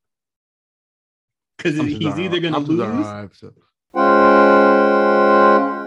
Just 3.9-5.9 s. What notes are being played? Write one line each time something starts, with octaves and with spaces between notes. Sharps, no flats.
G#3 C#4 F4 C5 F#5 G5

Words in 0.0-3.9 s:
Because he's either gonna I'm lose, so-